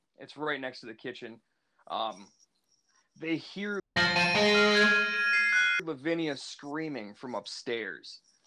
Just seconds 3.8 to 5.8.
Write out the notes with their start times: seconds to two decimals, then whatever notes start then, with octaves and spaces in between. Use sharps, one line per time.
3.96 F3 A#6
4.16 F3 D#7
4.35 G#3 D#7
4.55 F6
4.75 G#6
4.94 D#7
5.14 D#7
5.33 C7
5.53 F#6